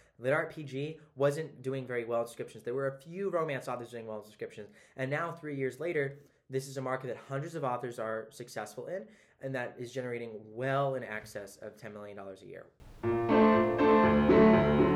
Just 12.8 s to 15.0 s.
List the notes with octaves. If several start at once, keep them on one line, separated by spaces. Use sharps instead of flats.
A#2
A3 D4 A4 C5
A#2
A3 D4 A4 C5
D2
D3 F#3 A3
D2
D3 F#3